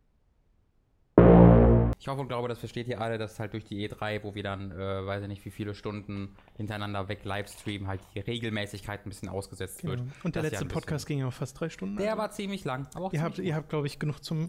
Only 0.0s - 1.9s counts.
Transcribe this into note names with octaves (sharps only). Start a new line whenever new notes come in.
A#1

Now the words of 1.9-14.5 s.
Ich hoffe und glaube, das versteht ihr alle, dass halt durch die E3, wo wir dann, äh, weiß ich nicht, wie viele Stunden hintereinander weg Livestreamen, halt die Regelmäßigkeit ein bisschen ausgesetzt wird. Genau. Und der letzte Podcast ging ja auch fast drei Stunden. Der also. war ziemlich lang, aber auch Ihr ziemlich habt, ihr habt glaube ich, genug zum.